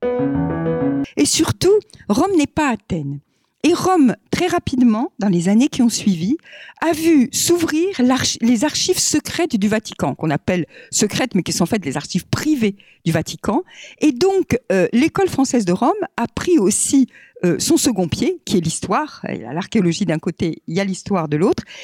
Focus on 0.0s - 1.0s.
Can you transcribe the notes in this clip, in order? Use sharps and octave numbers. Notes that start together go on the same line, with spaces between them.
B3
C#3
E2
E3
B3
C#3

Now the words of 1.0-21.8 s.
Et surtout, Rome n'est pas Athènes. Et Rome, très rapidement, dans les années qui ont suivi, a vu s'ouvrir les archives secrètes du Vatican, qu'on appelle secrètes, mais qui sont en fait les archives privées du Vatican. Et donc, euh, l'école française de Rome a pris aussi euh, son second pied, qui est l'histoire. Il y a l'archéologie d'un côté, il y a l'histoire de l'autre,